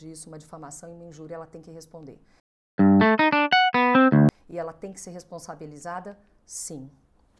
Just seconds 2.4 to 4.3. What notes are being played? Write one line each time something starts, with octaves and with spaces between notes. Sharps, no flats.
G2
A3
D#4
D4
F#5
B3
C4
D2